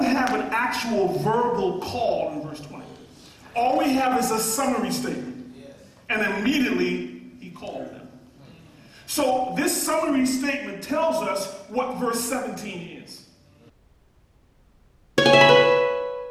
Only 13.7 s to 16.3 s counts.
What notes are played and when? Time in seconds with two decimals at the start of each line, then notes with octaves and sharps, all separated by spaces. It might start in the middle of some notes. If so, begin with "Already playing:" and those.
15.18 C#5
15.26 G#5
15.33 E5
15.41 B5
15.49 B4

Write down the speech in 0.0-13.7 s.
have an actual verbal call in verse 20. All we have is a summary statement. And immediately he called them. So this summary statement tells us what verse 17 is.